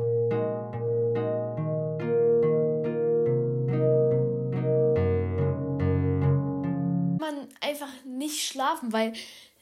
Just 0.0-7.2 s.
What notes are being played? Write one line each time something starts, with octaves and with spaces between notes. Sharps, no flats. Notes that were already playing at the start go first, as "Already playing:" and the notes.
Already playing: A#2
G#3 D#4 F#4
A#2
G#3 D#4 F#4
D#3
A#3 F4
D#3
A#3 F4
C3
F#3 A#3 D#4
C3
F#3 A#3 D#4
F#2
C#3 G#3
F#2
C#3 G#3
F3